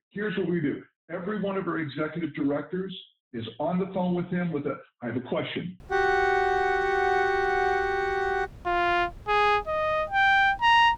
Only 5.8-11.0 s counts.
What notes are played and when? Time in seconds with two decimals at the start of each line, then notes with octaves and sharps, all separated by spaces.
5.91 F#4 G4 F#5
8.66 F4
9.28 G#4
9.67 D#5
10.10 G5
10.62 A#5